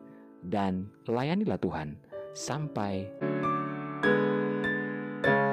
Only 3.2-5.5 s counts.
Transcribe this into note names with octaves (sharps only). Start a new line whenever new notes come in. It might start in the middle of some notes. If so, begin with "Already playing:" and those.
Already playing: D3 F#3 A3 C#4
D6
D3 G#3 B3 G#6
A6
C#3 G#3 C#4 A6